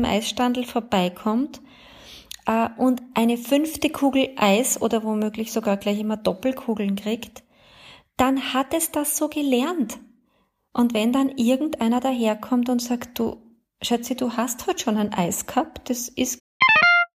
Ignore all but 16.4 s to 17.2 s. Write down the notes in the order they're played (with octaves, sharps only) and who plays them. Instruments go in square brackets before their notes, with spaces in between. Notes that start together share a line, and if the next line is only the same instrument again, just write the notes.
[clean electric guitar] C6
A5
D#5
F5